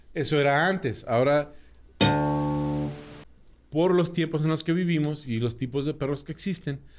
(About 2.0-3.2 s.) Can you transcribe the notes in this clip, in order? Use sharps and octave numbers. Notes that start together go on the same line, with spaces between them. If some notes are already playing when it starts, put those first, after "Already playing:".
D2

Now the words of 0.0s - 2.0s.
Eso era antes. Ahora,